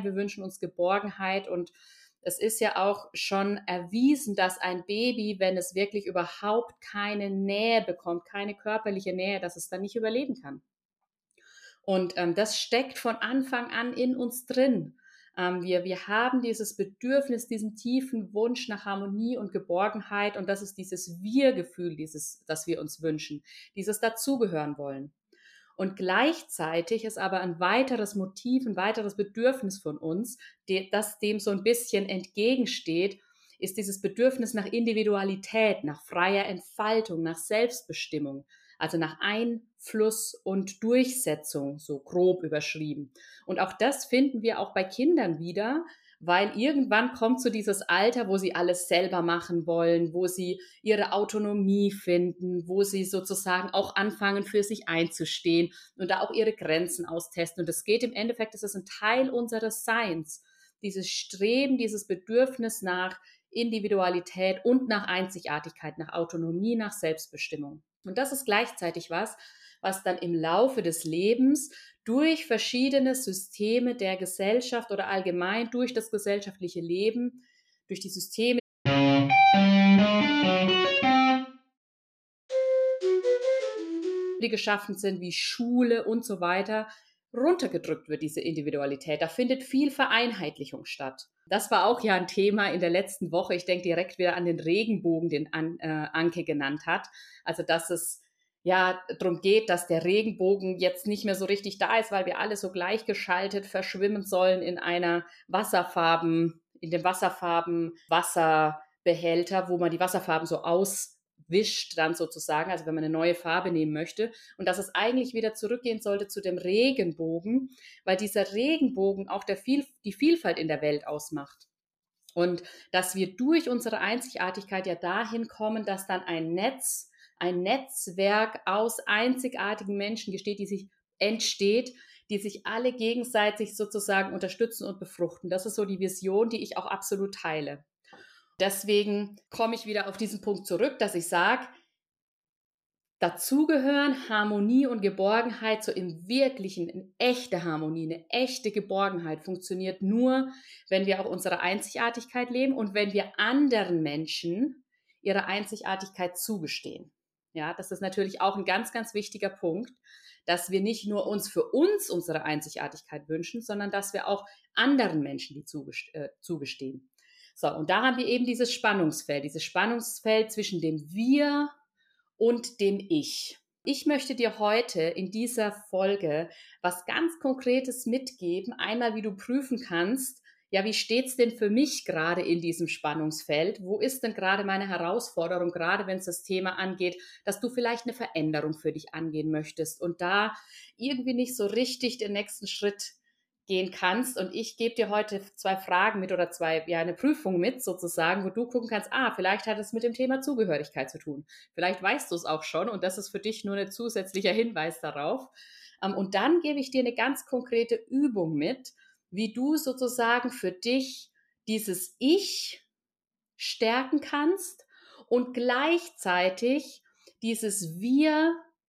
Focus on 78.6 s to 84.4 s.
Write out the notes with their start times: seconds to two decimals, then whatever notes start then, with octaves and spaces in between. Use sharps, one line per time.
78.86 C#3
79.30 G5
79.54 G3
79.98 G#3
80.21 D4
80.43 F#3
80.68 F#4
80.85 C#5
81.03 C4
82.50 C5
83.02 F#4
83.23 B4
83.42 C5
83.61 A4
83.78 E4
84.02 F#4